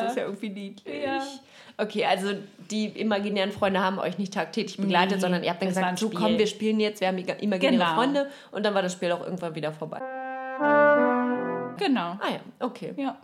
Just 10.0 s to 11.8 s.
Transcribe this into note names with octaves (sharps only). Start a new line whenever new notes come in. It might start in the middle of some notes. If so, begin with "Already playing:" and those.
Already playing: C4
D3 A3 D4
B3
C3 F3 B3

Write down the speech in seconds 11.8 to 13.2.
Genau. Ah ja, okay. Ja.